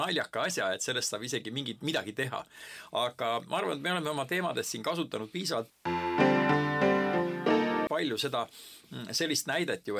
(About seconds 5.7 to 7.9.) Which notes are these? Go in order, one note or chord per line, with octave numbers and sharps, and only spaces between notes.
F2
D3 G3 C4
D3
G3 C4
F3
A#3 D#4 A4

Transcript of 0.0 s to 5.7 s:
naljaka asja, et sellest saab isegi mingit midagi teha. aga ma arvan, et me oleme oma teemades siin kasutanud piisavalt